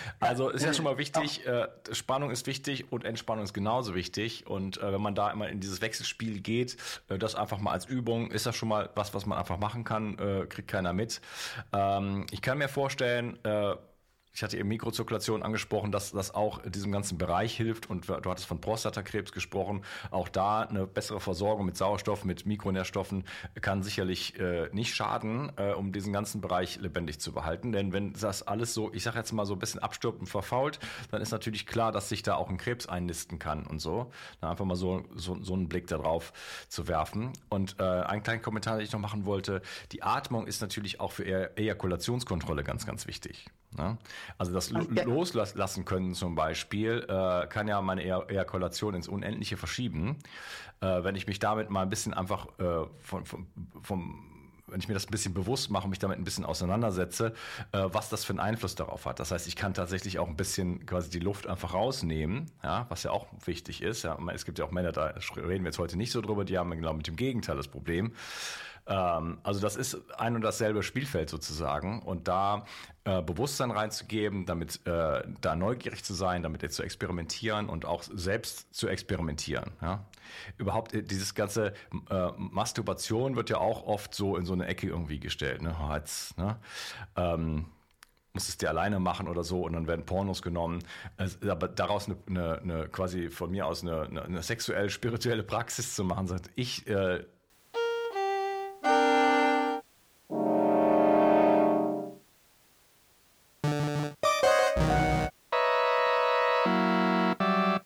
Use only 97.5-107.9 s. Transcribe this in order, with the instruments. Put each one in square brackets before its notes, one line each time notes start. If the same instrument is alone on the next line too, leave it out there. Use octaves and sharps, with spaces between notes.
[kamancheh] A#4
G4
[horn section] C4 D4 [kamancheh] A#4 G5
[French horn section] C#3 F#3 G3 A3 D#4
[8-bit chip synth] D3
[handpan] D5 [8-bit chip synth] D#5 D6
[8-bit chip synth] C5 F#5 [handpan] C#5 D#5
[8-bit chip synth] B1 D#3
[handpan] F#5
[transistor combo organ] B4 C#5 D#5 E5 A#5
F#3 A#3 E4
F#3 G3 D5 E5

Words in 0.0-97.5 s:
Also ist ja schon mal wichtig, äh, Spannung ist wichtig und Entspannung ist genauso wichtig. Und äh, wenn man da immer in dieses Wechselspiel geht, äh, das einfach mal als Übung, ist das schon mal was, was man einfach machen kann, äh, kriegt keiner mit. Ähm, ich kann mir vorstellen, äh, ich hatte eben Mikrozirkulation angesprochen, dass das auch diesem ganzen Bereich hilft und du hattest von Prostatakrebs gesprochen. Auch da eine bessere Versorgung mit Sauerstoff, mit Mikronährstoffen kann sicherlich äh, nicht schaden, äh, um diesen ganzen Bereich lebendig zu behalten. Denn wenn das alles so, ich sage jetzt mal so ein bisschen abstirbt und verfault, dann ist natürlich klar, dass sich da auch ein Krebs einnisten kann und so. Dann einfach mal so, so, so einen Blick darauf zu werfen. Und äh, einen kleinen Kommentar, den ich noch machen wollte. Die Atmung ist natürlich auch für Ejakulationskontrolle ganz, ganz wichtig. Ne? Also das okay. Loslassen können zum Beispiel äh, kann ja meine Ejakulation ins Unendliche verschieben. Äh, wenn ich mich damit mal ein bisschen einfach äh, von, von, vom wenn ich mir das ein bisschen bewusst mache und mich damit ein bisschen auseinandersetze, äh, was das für einen Einfluss darauf hat. Das heißt, ich kann tatsächlich auch ein bisschen quasi die Luft einfach rausnehmen, ja, was ja auch wichtig ist. Ja, es gibt ja auch Männer, da reden wir jetzt heute nicht so drüber, die haben genau mit dem Gegenteil das Problem. Ähm, also das ist ein und dasselbe Spielfeld sozusagen. Und da äh, Bewusstsein reinzugeben, damit äh, da neugierig zu sein, damit zu experimentieren und auch selbst zu experimentieren. Ja? Überhaupt äh, dieses ganze äh, Masturbation wird ja auch oft so in so eine Ecke irgendwie gestellt. Ne? Als, ne? Ähm, muss es dir alleine machen oder so und dann werden Pornos genommen. Aber daraus eine, eine, eine quasi von mir aus eine, eine, eine sexuell spirituelle Praxis zu machen, sagt ich äh,